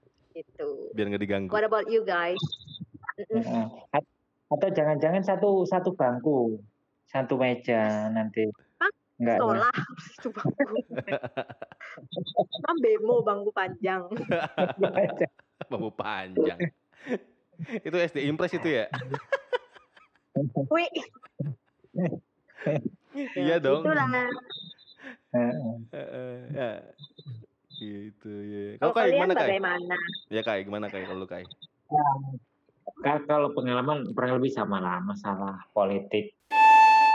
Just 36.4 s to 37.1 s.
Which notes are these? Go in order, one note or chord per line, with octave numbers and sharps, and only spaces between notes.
A5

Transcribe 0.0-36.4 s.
gitu Biar nggak diganggu. what about you guys. At- Atau jangan-jangan satu satu bangku, satu meja nanti. Hah? Enggak. ya? sekolah itu bangku Kan bemo bangku panjang Bambu panjang. itu SD Impress itu ya? wih Iya dong. itulah Heeh. Heeh, ya. Gitu ya. kalau kayak kalian gimana kayak? bagaimana Ya kayak gimana kayak kalau lu kayak? Ka- Kalau pengalaman kurang lebih sama lah masalah politik.